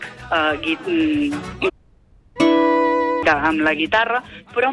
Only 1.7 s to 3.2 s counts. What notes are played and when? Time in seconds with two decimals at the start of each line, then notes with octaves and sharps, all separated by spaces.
2.40 D4 E4 B4 C#6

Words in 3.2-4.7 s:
de, amb la guitarra, però